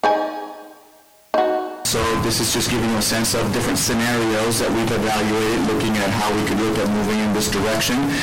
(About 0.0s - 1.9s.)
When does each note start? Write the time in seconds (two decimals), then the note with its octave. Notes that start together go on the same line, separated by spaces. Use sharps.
0.03 D#4 D5 G#5
1.34 D#4 F#4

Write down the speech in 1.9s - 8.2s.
so this is just giving you a sense of different scenarios that we've evaluated, looking at how we could look at moving in this direction.